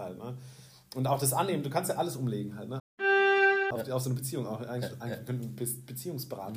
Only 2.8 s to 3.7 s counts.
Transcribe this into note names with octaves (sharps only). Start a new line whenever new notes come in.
G4